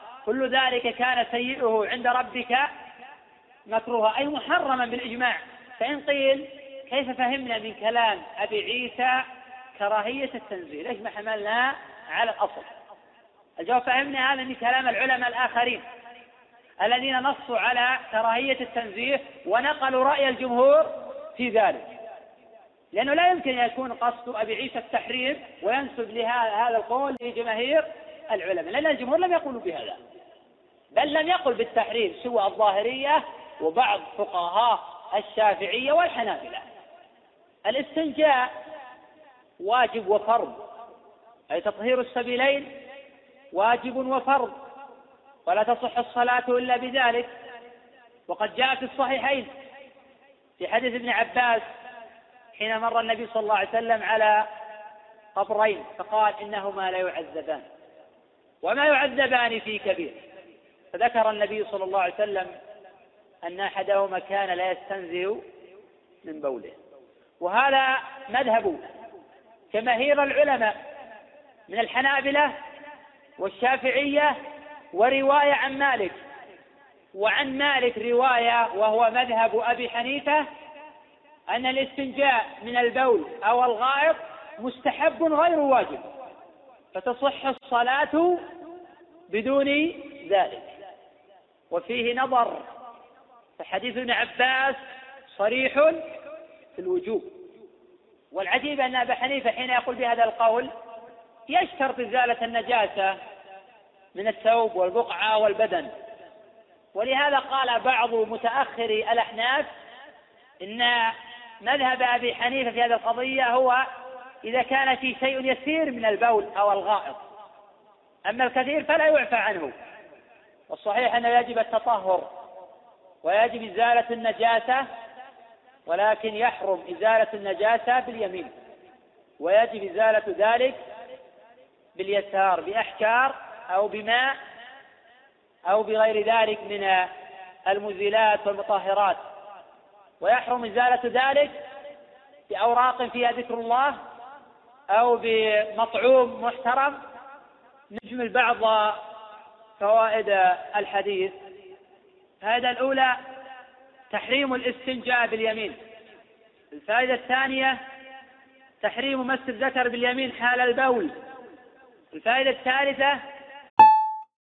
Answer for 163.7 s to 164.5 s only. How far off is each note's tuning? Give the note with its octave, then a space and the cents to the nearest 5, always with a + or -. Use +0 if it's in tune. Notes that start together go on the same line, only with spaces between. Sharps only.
A5 -20